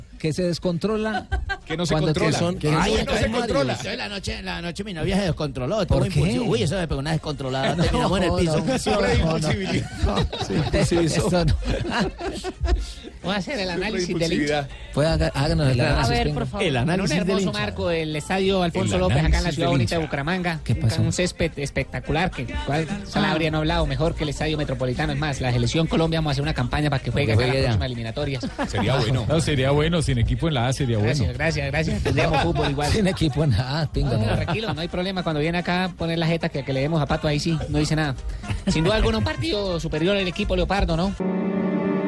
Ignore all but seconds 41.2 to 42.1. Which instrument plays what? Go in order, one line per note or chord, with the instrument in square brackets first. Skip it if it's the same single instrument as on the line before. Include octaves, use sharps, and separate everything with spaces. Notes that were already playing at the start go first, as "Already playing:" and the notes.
Already playing: [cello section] D#3 A3 D4 [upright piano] F#3 G3
[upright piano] G3
F#3
G3